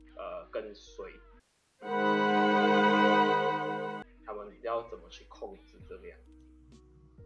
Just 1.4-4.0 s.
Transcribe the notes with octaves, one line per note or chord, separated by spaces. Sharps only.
D#3 G#3 C5 F#5 B5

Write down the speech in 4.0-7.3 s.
他们要怎么去控制这个样子？